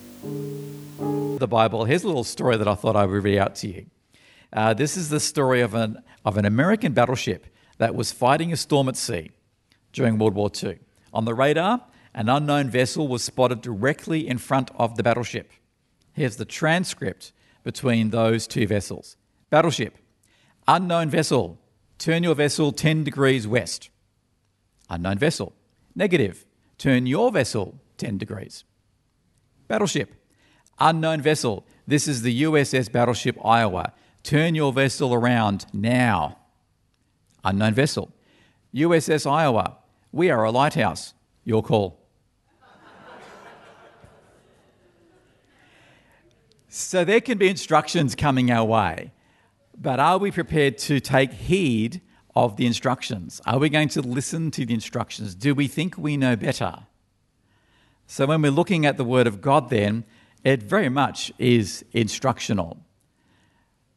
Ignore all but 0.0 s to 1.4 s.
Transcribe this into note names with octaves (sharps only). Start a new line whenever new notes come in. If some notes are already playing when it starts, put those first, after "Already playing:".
Already playing: G1
D3 G#3 D4
D3 G#3 D4 G#4